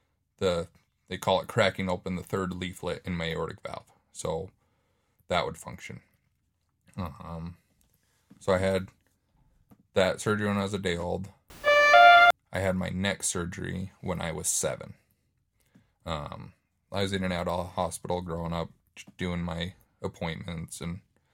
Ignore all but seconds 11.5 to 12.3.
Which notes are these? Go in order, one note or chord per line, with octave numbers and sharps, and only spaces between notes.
D5
F5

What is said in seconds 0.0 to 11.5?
the, they call it cracking open the third leaflet in my aortic valve, so that would function. Um, so I had that surgery when I was a day old.